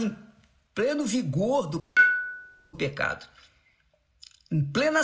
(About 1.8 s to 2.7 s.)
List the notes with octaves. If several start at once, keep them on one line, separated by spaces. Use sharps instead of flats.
F#6